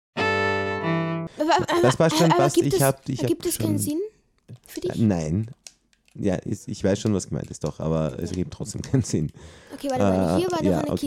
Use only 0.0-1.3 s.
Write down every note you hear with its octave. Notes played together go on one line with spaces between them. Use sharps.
G2 A4
E3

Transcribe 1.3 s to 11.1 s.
Aber, aber, Das passt schon, aber passt. Gibt Ich es, hab- ich hab gibt es keinen schon- Sinn für dich? Äh, Nein. Ja, ist, ich weiß schon, was gemeint ist, doch, aber es ergibt trotzdem keinen Sinn. Okay, warte mal, Äh, hier war doch ja, eine okay.